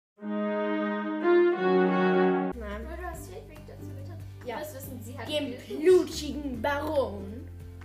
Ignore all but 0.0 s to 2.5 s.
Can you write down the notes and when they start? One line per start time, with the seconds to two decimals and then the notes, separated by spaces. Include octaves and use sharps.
0.20 G#3 D#4
1.21 F4
1.54 D#3 F#3 C#4 F#4
1.89 F#4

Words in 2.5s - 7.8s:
Nein. Nur du hast Hedwig dazu bitte. Ja. Musst wissen, sie hat. Den blutigen Baron.